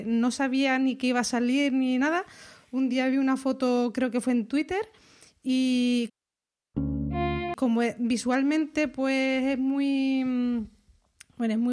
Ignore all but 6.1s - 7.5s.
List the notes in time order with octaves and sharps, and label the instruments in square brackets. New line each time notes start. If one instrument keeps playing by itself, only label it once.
[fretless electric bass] D2 C#4
[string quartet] F4